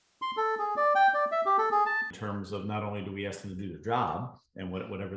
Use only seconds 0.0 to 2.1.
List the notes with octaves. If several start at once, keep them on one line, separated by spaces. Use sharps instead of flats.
C6
A4
G#4
D5
G5
D5
E5
G4
A4
G#4
A5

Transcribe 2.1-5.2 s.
terms of not only do we ask them to do their job and what, whatever